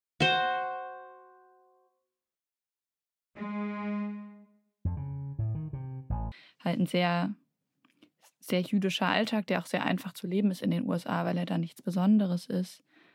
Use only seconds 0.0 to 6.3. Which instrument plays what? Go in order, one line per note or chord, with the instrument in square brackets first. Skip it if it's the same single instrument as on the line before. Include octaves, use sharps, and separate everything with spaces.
[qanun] F#4 C5
[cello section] G#3
[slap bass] F2
C#3
A2
D#3
C3
A1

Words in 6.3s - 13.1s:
halt ein sehr, sehr jüdischer Alltag, der auch sehr einfach zu leben ist in den USA, weil er da nichts Besonderes ist.